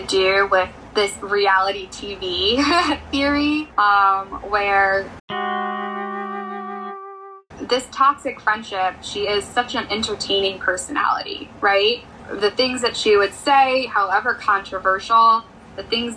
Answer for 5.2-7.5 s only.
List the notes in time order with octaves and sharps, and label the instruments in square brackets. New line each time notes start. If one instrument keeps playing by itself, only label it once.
[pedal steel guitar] G#3 F#4 [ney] G4